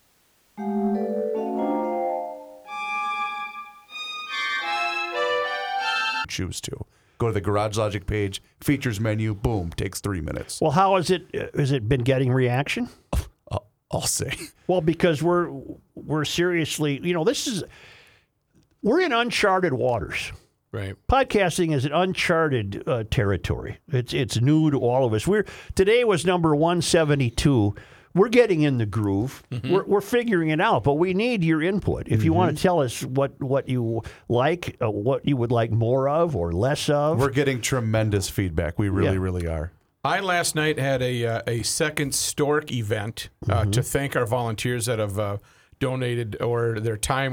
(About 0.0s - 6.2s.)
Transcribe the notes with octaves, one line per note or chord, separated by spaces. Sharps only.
G#3 A3 G4 F5 F#5
A4 B4 D5
A3 C#4 F#4 D#5 F5 F#5
D4 F4 C5 G5 A#5
C5 D#5 F5 G5
A5
G#5 D6
D#6
C#6 D6 G6 A6 A#6 C7
F4 G#5 E6
B4 D5
F#5 G5
A5 E6 F6 G6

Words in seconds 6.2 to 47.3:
choose to. Go to the Garage Logic page, features menu, boom, takes three minutes. Well, how has it has it been getting reaction? I'll say. Well, because we're we're seriously, you know, this is we're in uncharted waters. Right. Podcasting is an uncharted uh, territory. It's it's new to all of us. We're today was number 172. We're getting in the groove. We're, we're figuring it out, but we need your input. If you want to tell us what what you like, uh, what you would like more of or less of, We're getting tremendous feedback. We really, Yeah. really are. I last night had a uh, a second stork event uh, to thank our volunteers that have uh, donated or their time